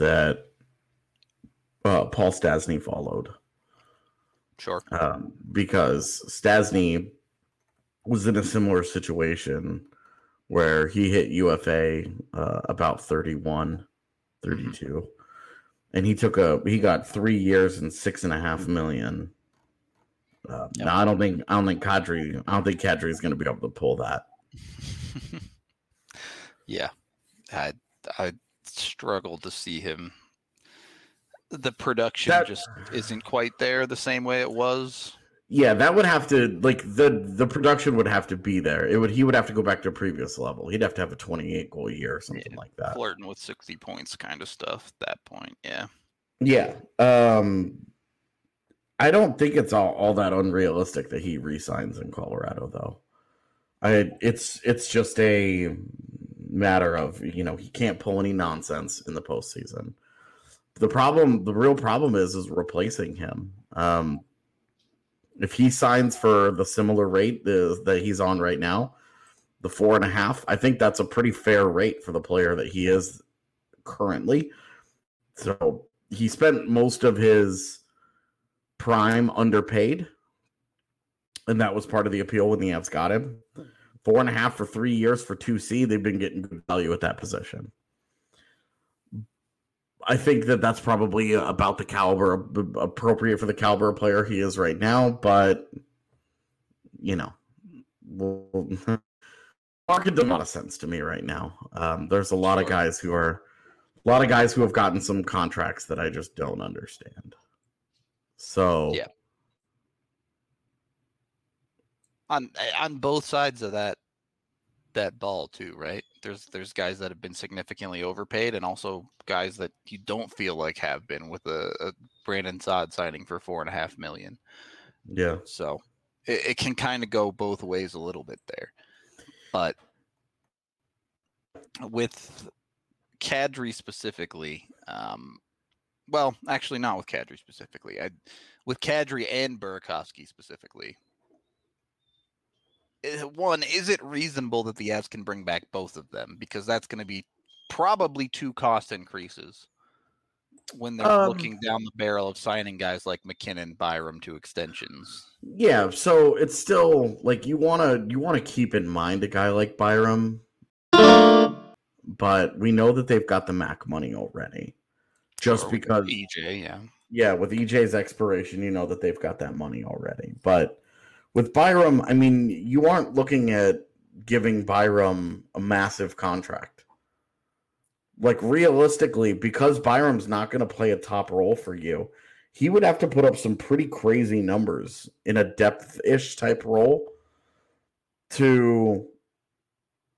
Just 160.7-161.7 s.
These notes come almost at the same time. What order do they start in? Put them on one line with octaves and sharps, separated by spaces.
F4 A3 D4 A#3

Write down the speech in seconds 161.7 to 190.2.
but we know that they've got the Mac money already. Just because EJ, yeah. yeah, with EJ's expiration, you know that they've got that money already. But with Byram, I mean, you aren't looking at giving Byram a massive contract. Like realistically, because Byram's not going to play a top role for you, he would have to put up some pretty crazy numbers in a depth-ish type role to